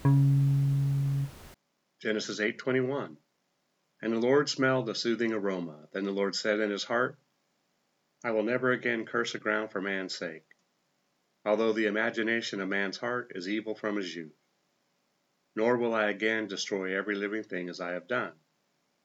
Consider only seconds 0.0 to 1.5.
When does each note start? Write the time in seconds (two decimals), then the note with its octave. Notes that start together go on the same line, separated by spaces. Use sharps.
0.05 C#3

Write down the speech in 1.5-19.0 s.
Genesis 8:21 And the Lord smelled a soothing aroma. Then the Lord said in his heart, I will never again curse the ground for man's sake although the imagination of man's heart is evil from his youth. Nor will I again destroy every living thing as I have done.